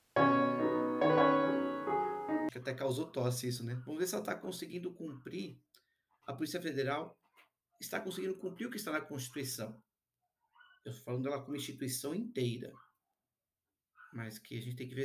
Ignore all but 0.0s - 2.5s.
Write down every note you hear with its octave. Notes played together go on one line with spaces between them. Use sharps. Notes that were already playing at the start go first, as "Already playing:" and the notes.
B2 C#4 C#5
F#3 B3 D#4
D#3 C#5
B4
C#4 C#5
F#3 C#4
F#3 G#4
D#4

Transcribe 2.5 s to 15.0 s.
que até causou tosse isso, né? Vamos ver se ela está conseguindo cumprir. A Polícia Federal está conseguindo cumprir o que está na Constituição. Eu estou falando dela como instituição inteira. Mas que a gente tem que ver